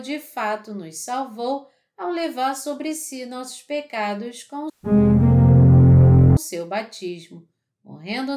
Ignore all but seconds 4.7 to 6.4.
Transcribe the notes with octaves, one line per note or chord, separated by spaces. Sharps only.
F1 F2 C3 G#3
A#3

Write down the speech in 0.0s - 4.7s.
de fato nos salvou ao levar sobre si nossos pecados com o